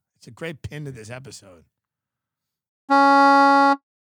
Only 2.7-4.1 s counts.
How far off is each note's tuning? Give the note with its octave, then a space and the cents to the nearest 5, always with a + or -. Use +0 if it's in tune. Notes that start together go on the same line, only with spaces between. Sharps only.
C#4 +5